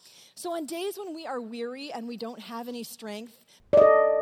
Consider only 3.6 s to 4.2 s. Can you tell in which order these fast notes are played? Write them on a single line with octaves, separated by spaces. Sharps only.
D5 D#5 A4